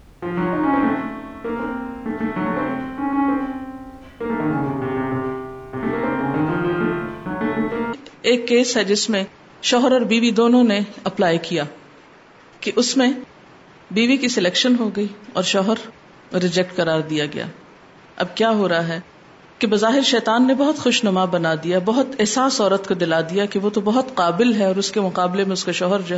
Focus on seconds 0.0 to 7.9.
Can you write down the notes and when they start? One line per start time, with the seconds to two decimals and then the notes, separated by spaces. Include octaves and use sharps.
0.22 F3
0.37 F#3
0.53 D#4
0.63 C#4
0.73 C4
0.83 A3
1.44 A#3
1.59 C4
2.06 A3
2.20 A3
2.36 F#3
2.46 A3
2.57 C4
2.98 C#4
3.12 C#4
3.28 C4
4.20 A#3
4.30 A3
4.40 D#3
4.50 C#3
4.66 C3
4.82 C3
4.97 C3
5.12 C3
5.73 C3
5.83 A3
5.93 A#3
6.03 C4
6.19 C#3
6.34 D#3
6.49 F3
6.64 F3
6.80 A3
7.26 F#3
7.41 A3
7.56 A3
7.72 A#3